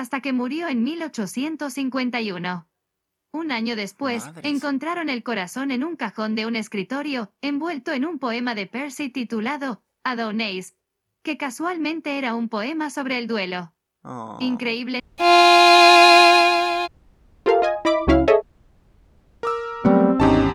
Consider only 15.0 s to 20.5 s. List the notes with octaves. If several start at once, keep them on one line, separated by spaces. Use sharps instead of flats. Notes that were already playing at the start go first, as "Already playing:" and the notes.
F4 G#5
F4 G4 A4 A#4 F5
F4 D#5 G#5
E4 D#5 B5 D6
C#2 F#3 C#4 E4 F5
G#4 A4 C#5 D#5 E5
A#4 D6 E6
F#3 G3 A3 B3 C4
G#1 E2 C#4 D#4 G4 A5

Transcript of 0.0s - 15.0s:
hasta que murió en 1851. Un año después, Madres. encontraron el corazón en un cajón de un escritorio, envuelto en un poema de Percy titulado Adonis, que casualmente era un poema sobre el duelo. Oh. Increíble,